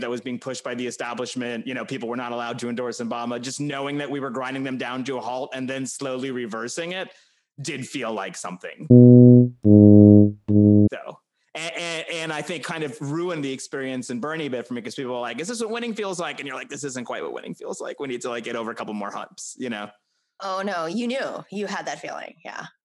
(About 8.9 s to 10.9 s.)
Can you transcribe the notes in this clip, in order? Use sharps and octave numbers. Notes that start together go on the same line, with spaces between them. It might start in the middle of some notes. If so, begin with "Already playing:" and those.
Already playing: B2
G#2
G#2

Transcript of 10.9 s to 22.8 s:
though. And, and, and, I think kind of ruined the experience in Bernie a bit for me because people were like, "Is this what winning feels like?" And you're like, "This isn't quite what winning feels like. We need to like get over a couple more humps," you know. Oh no, you knew you had that feeling. Yeah.